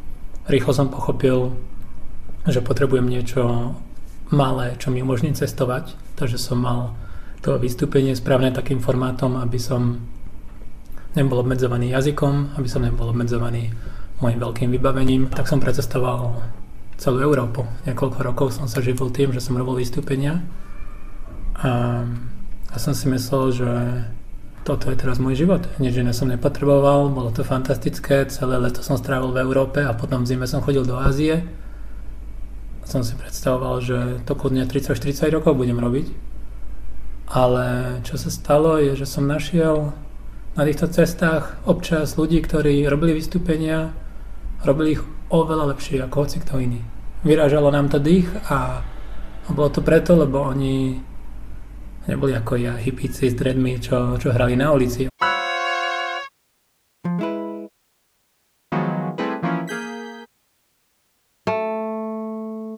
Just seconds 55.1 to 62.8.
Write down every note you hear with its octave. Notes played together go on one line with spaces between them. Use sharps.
F4 C5 C#5 F#5 B5 E6 F#6
F3
G#3 E4 B4
D#3 F3 F#3 G#3 B3
G3 A3 C4 E4 G#4 B4
E3 F3 A#3 C#4 E4
A#3 G#4 G6 B6
A3